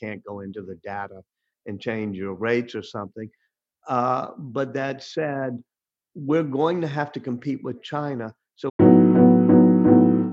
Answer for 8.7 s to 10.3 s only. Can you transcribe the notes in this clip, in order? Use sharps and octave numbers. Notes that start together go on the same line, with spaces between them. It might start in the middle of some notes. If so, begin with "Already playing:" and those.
A2 F#3 B3 D#4
A2 F#3 B3 D#4
A2 F#3 B3 D#4
A2 F#3 B3 D#4